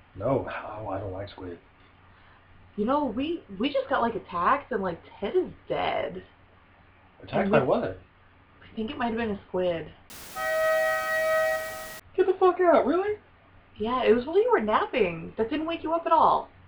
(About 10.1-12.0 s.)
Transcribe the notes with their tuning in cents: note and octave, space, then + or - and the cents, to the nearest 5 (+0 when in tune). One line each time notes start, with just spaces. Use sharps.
D#5 +35 F#5 +45